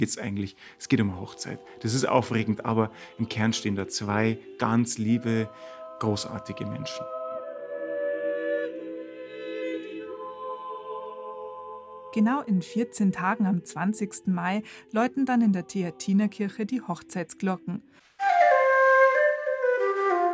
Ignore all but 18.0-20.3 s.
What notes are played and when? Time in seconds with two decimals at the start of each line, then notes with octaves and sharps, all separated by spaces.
18.20 G5
18.30 F5
18.41 D5
18.51 C5
19.15 D5
19.47 C5
19.63 B4
19.79 G4
19.95 G4
20.11 F4